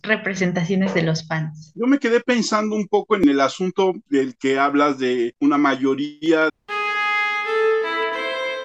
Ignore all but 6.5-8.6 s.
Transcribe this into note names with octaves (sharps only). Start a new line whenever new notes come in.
G#4
A4
E4
C5